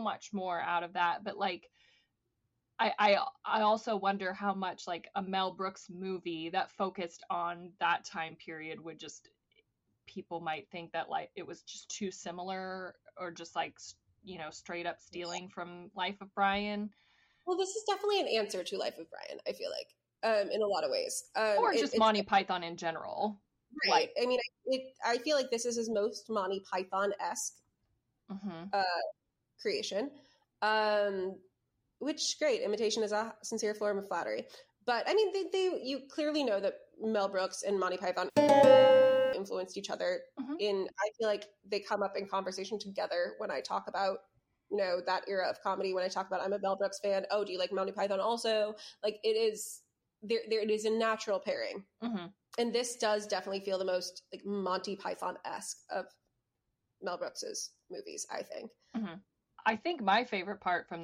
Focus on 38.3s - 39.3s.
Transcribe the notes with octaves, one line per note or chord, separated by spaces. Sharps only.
D4
C#4
C4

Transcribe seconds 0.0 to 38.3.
much more out of that. But like I I I also wonder how much like a Mel Brooks movie that focused on that time period would just people might think that like it was just too similar or just like you know straight up stealing from Life of Brian. Well, this is definitely an answer to Life of Brian. I feel like um, in a lot of ways. Um, or just it, Monty Python in general. Right. Like, I mean, it, I feel like this is his most Monty Python esque mm-hmm. uh, creation. Um, which great imitation is a sincere form of flattery. But I mean, they, they you clearly know that Mel Brooks and Monty Python